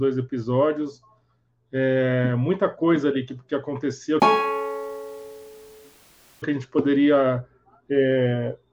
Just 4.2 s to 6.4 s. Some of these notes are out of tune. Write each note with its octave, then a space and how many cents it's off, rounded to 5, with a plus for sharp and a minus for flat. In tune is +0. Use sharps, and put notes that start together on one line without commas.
C#4 +0 A4 -25 G#5 +0